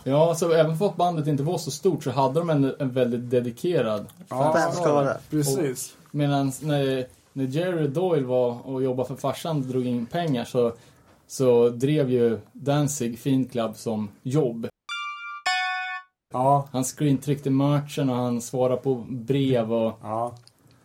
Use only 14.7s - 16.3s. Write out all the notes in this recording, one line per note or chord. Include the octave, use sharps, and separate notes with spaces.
D6 F6
F#5 C#6 A6 D#7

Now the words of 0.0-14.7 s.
Ja, så även för att bandet inte var så stort så hade de en, en väldigt dedikerad Ja, Fanskara. Precis. Medan när, när Jerry Doyle var och jobbade för farsan och drog in pengar så, så drev ju Danzig Fin Club som jobb.